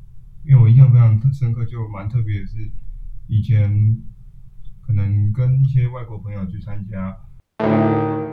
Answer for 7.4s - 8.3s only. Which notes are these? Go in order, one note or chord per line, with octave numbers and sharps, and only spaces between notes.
D2 A2 D#3